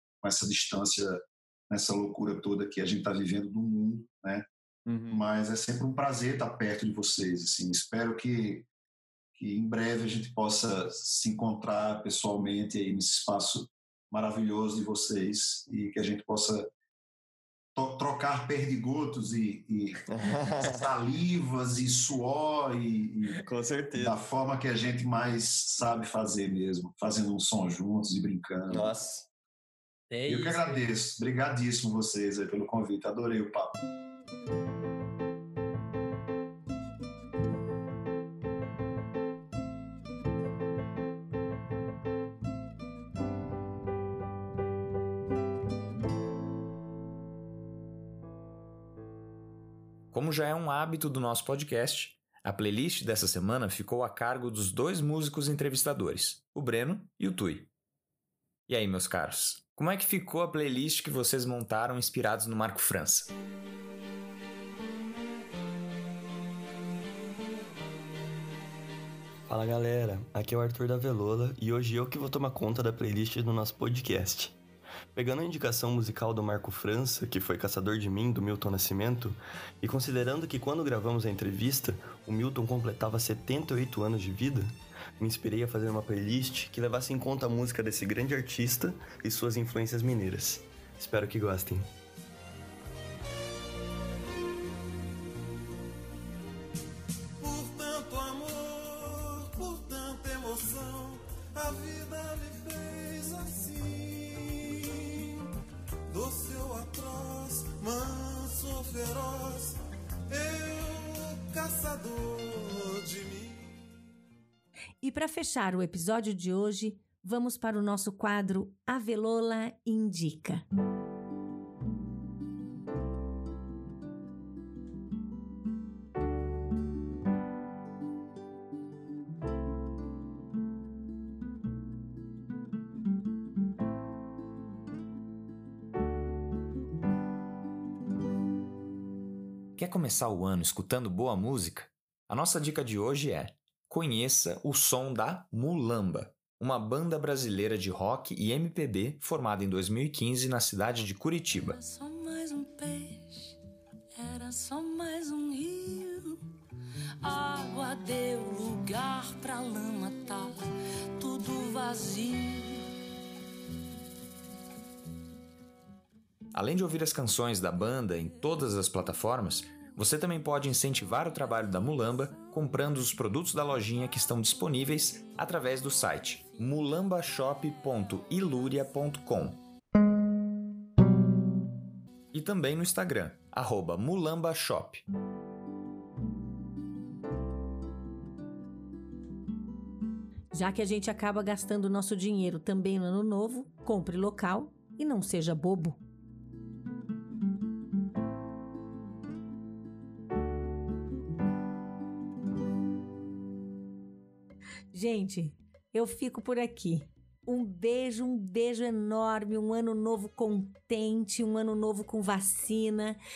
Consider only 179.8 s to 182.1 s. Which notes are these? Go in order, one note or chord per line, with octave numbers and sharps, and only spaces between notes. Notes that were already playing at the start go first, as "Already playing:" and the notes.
G#3
B2 F#3 G3